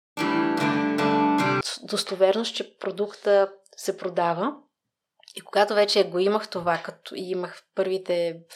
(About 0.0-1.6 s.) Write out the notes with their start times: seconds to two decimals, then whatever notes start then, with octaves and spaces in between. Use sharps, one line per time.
0.17 A2 E3 G3 D4
0.57 G2 D3 A3 D4
0.98 G2 D3 A3 D4
1.38 C3 G3 D4